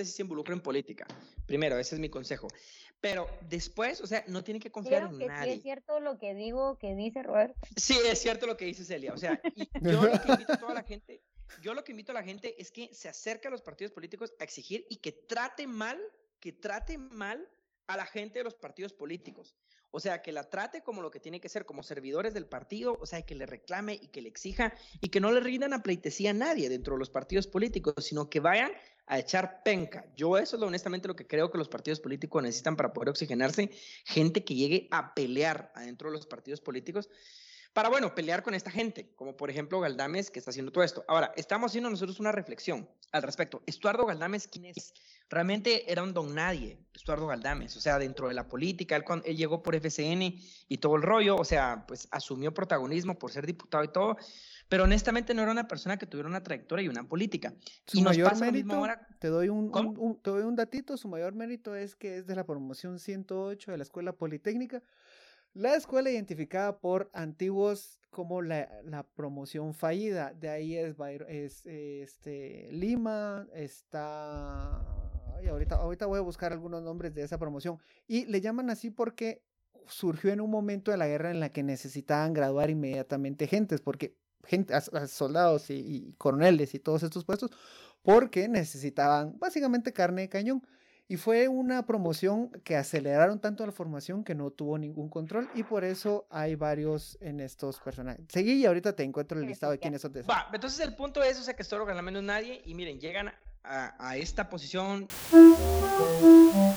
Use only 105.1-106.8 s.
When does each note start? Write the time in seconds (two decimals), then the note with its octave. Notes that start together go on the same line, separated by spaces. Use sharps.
105.32 E4
105.53 D#2
105.82 G4
105.99 E3
106.20 E4
106.51 G3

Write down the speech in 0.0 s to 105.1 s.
sí se involucre en política. Primero, ese es mi consejo. Pero después, o sea, no tiene que confiar en nadie. Sí es cierto lo que digo, que dice Roberto. Sí, es cierto lo que dice Celia. O sea, yo lo que invito a toda la gente, yo lo que invito a la gente es que se acerque a los partidos políticos a exigir y que trate mal, que trate mal a la gente de los partidos políticos. O sea, que la trate como lo que tiene que ser, como servidores del partido, o sea, que le reclame y que le exija y que no le rindan a pleitesía a nadie dentro de los partidos políticos, sino que vayan a echar penca. Yo eso es lo, honestamente lo que creo que los partidos políticos necesitan para poder oxigenarse, gente que llegue a pelear adentro de los partidos políticos para, bueno, pelear con esta gente, como por ejemplo Galdames, que está haciendo todo esto. Ahora, estamos haciendo nosotros una reflexión al respecto. Estuardo Galdames, ¿quién es? Realmente era un don nadie, Estuardo Galdames, o sea, dentro de la política, él, cuando, él llegó por FCN y todo el rollo, o sea, pues asumió protagonismo por ser diputado y todo, pero honestamente no era una persona que tuviera una trayectoria y una política. Su mayor mérito, te, doy un, te doy un datito, su mayor mérito es que es de la promoción 108 de la Escuela Politécnica, la escuela identificada por antiguos como la, promoción fallida. De ahí es, es este, Lima, está... ahorita, ahorita voy a buscar algunos nombres de esa promoción. Y le llaman así porque surgió en un momento de la guerra en la que necesitaban graduar inmediatamente gentes, porque gente, soldados y, coroneles y todos estos puestos, porque necesitaban básicamente carne de cañón. Y fue una promoción que aceleraron tanto la formación que no tuvo ningún control y por eso hay varios en estos personajes. Seguí y ahorita te encuentro el listado de quiénes son de Va, entonces el punto es, o sea, que esto lo gana menos nadie y miren, llegan a, a, esta posición,